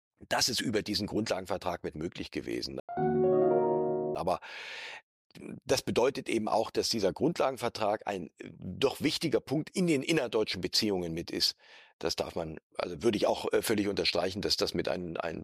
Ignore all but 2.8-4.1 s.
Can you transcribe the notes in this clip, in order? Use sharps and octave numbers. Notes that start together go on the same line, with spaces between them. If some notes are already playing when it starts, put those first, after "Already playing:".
F5
F2 D#3 A#3 C#4 F#4 F#5
F#4
C#4 C#5
D#4 D#5
F4 F5
A#4 A#5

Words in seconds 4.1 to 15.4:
Aber das bedeutet eben auch, dass dieser Grundlagenvertrag ein doch wichtiger Punkt in den innerdeutschen Beziehungen mit ist. Das darf man, also würde ich auch äh, völlig unterstreichen, dass das mit ein, ein